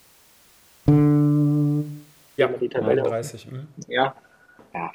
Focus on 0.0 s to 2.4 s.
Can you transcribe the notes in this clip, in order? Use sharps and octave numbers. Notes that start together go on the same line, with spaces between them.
D3